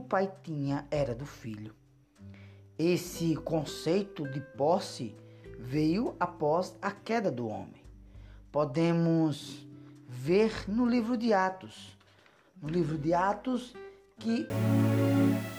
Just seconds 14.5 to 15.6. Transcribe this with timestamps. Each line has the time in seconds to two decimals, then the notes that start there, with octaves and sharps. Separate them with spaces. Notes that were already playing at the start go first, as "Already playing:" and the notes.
Already playing: A2 F#3 A3 C#4
14.86 F5
15.18 E5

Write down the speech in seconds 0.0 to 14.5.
pai tinha era do filho. Esse conceito de posse veio após a queda do homem. Podemos ver no livro de Atos no livro de Atos que